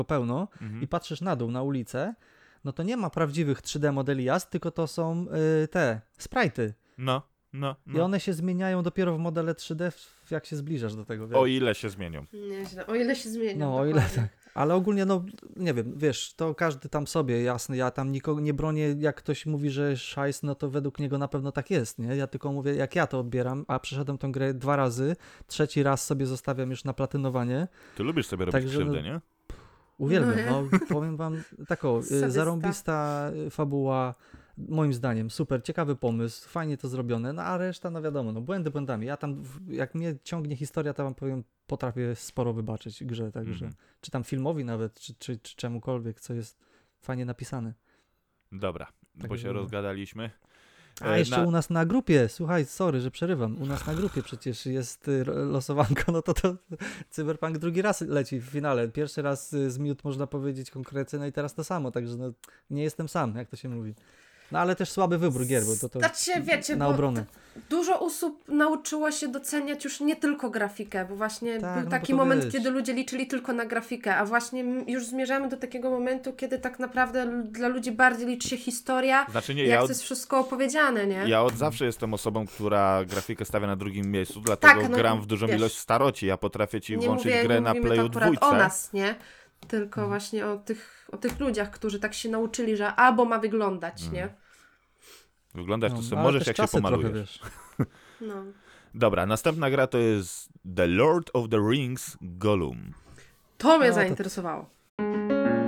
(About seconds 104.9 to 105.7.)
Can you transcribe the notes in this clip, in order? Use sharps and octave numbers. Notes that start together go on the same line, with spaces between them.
G#3
G#3
C#4
A#2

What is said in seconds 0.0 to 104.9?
pełno, Mhm. i patrzysz na dół, na ulicę, no to nie ma prawdziwych 3D modeli jazd, tylko to są yy, te sprite'y. No, no, I no. one się zmieniają dopiero w modele 3D, w- jak się zbliżasz do tego. Wiesz? O ile się zmienią. Nieźle. O ile się zmienia. No, o ile tak. Ale ogólnie, no, nie wiem, wiesz, to każdy tam sobie, jasne, ja tam nikogo nie bronię, jak ktoś mówi, że szajs, no to według niego na pewno tak jest, nie? Ja tylko mówię, jak ja to odbieram, a przeszedłem tą grę dwa razy, trzeci raz sobie zostawiam już na platynowanie. Ty lubisz sobie robić Także, krzywdę, no, nie? Uwielbiam, No no, powiem wam, taką, y, Sadysta. zarąbista y, fabuła, moim zdaniem, super, ciekawy pomysł, fajnie to zrobione, no a reszta, no wiadomo, no błędy błędami. Ja tam, jak mnie ciągnie historia, to wam powiem, potrafię sporo wybaczyć grze, także, Mhm. czy tam filmowi nawet, czy, czy, czy czemukolwiek, co jest fajnie napisane. Dobra, Tak bo się rozgadaliśmy. A E, jeszcze na- u nas na grupie, słuchaj, sorry, że przerywam, u nas na grupie przecież jest y, losowanko, no to to Cyberpunk drugi raz leci w finale. Pierwszy raz y, z miód można powiedzieć konkretnie, no i teraz to samo, także no, nie jestem sam, jak to się mówi. No ale też słaby wybór gier, bo to, to Znaczy, wiecie, na bo obronę. Dużo osób nauczyło się doceniać już nie tylko grafikę, bo właśnie Tak, był no taki to moment, wiesz. kiedy ludzie liczyli tylko na grafikę, a właśnie już zmierzamy do takiego momentu, kiedy tak naprawdę dla ludzi bardziej liczy się historia, Znaczy nie, jak ja to od, jest wszystko opowiedziane, nie? ja od zawsze jestem osobą, która grafikę stawia na drugim miejscu, dlatego Tak, no, gram w dużą wiesz, ilość staroci. Ja potrafię ci włączyć mówię, grę na Playu to akurat dwójce. o nas, nie? Mhm. Tylko właśnie o tych, o tych ludziach, którzy tak się nauczyli, że albo ma wyglądać, Mhm. nie? Wyglądasz to No, sobie ale możesz, jak się trochę, pomalujesz. wiesz. No. Dobra, następna gra to jest The Lord of the Rings Gollum. To mnie No, to- zainteresowało.